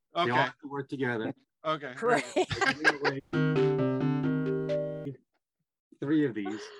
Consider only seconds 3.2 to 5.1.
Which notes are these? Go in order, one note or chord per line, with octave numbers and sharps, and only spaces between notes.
D#3 C4
D3 G4
C3 D5
D3 C4
D#3 C4
G4
D5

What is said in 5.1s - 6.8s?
three of these.